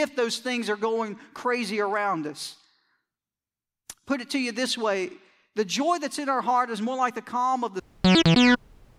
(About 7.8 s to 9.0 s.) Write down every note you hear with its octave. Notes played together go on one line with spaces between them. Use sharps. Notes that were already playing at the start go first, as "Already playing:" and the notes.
F#3
E4
E3
B3